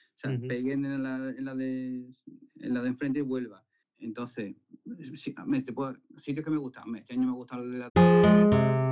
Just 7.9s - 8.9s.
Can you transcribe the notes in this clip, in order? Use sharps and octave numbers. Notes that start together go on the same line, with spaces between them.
F3 G#4
G#3
C3